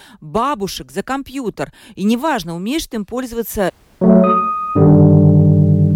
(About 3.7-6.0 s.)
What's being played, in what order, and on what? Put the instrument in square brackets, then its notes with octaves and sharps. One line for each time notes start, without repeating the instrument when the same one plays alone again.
[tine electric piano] F#3 A3
D#6
G2 D3 D#3 G3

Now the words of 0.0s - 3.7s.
бабушек за компьютер. И не важно, неважно, умеешь ты им пользоваться